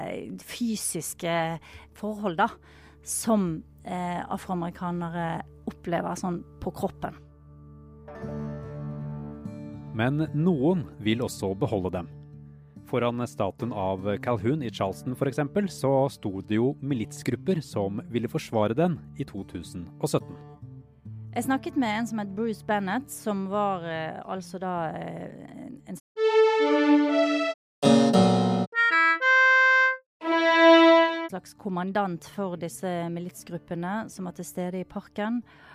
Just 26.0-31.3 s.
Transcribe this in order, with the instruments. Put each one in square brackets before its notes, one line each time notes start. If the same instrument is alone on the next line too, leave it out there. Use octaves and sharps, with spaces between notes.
[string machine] A4
D4
E5
[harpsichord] A#2 C#3
B1 A#2
[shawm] A#4
E4
C5
[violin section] E4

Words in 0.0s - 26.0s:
fysiske forhold, da. Som eh, afroamerikanere opplever sånn på kroppen. Men noen vil også beholde dem. Foran statuen av Calhoun i Charleston f.eks. så sto det jo militsgrupper som ville forsvare den i 2017. Jeg snakket med en som het Bruce Bennett, som var eh, altså da eh, en